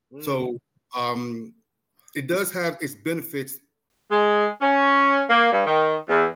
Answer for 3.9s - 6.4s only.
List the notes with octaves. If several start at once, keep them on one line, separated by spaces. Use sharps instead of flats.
G#3
C#4
A#3
G2
D#3
E2